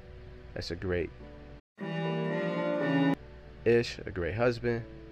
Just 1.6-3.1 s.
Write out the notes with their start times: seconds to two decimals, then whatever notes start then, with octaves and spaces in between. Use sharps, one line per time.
1.80 E3 G3
2.05 A#3
2.30 F3 D4
2.55 D4
2.80 C#3 E3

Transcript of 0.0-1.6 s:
That's a great